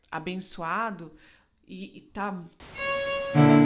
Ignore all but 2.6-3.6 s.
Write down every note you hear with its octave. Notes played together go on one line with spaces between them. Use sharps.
C#5
A#2 D3 E4